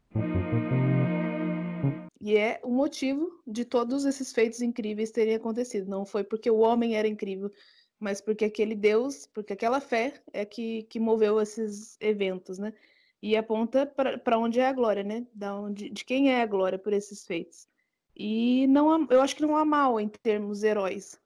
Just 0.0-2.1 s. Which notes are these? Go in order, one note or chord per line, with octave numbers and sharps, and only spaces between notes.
A2 F3 A#3 D#4
F#2
A#2
C3
C#3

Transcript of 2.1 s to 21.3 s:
E é o motivo de todos esses feitos incríveis terem acontecido. Não foi porque o homem era incrível, mas porque aquele Deus, porque aquela fé é que, que moveu esses eventos, né? E aponta para onde é a glória, né? Da onde, de quem é a glória por esses feitos. E não, eu acho que não há mal em termos heróis.